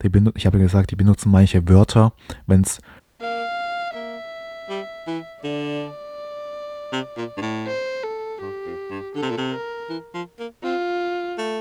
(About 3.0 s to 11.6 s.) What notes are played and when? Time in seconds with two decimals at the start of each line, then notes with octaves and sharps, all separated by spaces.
3.21 A#3 F5
3.95 A#3 E5
4.69 G3
5.07 E3
5.44 D3 D5
6.92 C3
7.17 A#2
7.37 G2
7.42 A2
7.67 C5
8.04 A4
8.41 G2 G4
8.66 F2
8.91 G2
9.15 D3 A4
9.22 C3
9.30 A#2
9.37 C3
9.52 A#4
9.89 E3
10.14 F3
10.39 A#3
10.64 C4 F4
11.38 A3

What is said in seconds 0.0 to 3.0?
ich habe gesagt, die benutzen manche Wörter, wenn's,